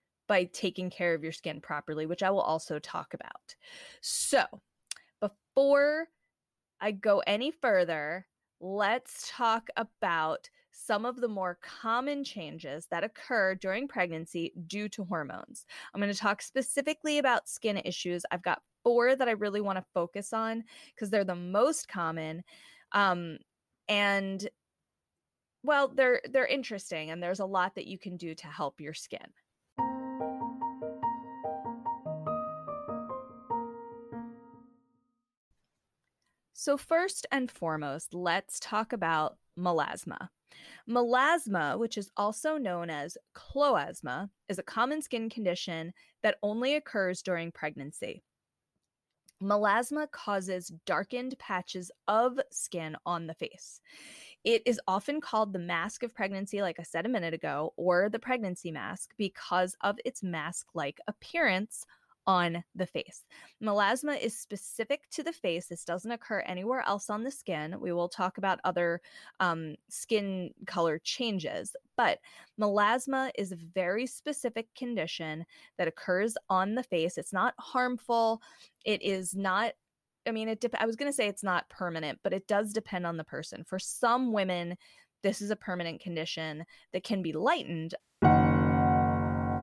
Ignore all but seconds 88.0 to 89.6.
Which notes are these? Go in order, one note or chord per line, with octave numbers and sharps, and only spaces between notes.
F#1 D#3 F#5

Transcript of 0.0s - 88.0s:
by taking care of your skin properly, which I will also talk about. So, before I go any further, let's talk about some of the more common changes that occur during pregnancy due to hormones. I'm going to talk specifically about skin issues. I've got four that I really want to focus on because they're the most common. Um, and well, they're they're interesting and there's a lot that you can do to help your skin. So first and foremost, let's talk about melasma. Melasma, which is also known as chloasma, is a common skin condition that only occurs during pregnancy. Melasma causes darkened patches of skin on the face. It is often called the mask of pregnancy, like I said a minute ago, or the pregnancy mask because of its mask like appearance on the face. Melasma is specific to the face. This doesn't occur anywhere else on the skin. We will talk about other um, skin color changes, but melasma is a very specific condition that occurs on the face. It's not harmful. It is not I mean, it. De- I was going to say it's not permanent, but it does depend on the person. For some women, this is a permanent condition that can be lightened.